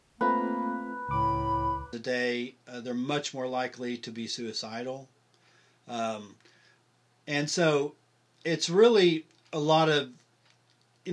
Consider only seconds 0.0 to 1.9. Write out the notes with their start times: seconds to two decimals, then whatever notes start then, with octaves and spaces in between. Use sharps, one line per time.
0.21 A3 A#3 C4 F4 B4 A#5
1.09 C#2 A2 B5 D6